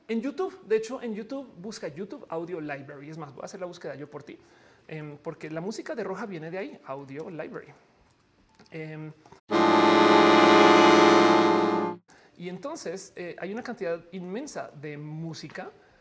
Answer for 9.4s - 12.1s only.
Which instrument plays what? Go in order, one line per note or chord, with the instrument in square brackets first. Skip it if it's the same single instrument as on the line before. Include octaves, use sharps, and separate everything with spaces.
[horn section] A2 F3 F#3 G#3 D4 G#4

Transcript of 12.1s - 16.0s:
y entonces eh, hay una cantidad inmensa de música